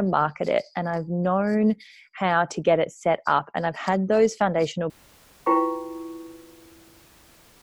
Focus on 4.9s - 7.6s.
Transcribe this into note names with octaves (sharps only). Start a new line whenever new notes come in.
E4 F4 B4 G5 A#5 C#6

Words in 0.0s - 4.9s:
to market it and I've known how to get it set up and I've had those foundational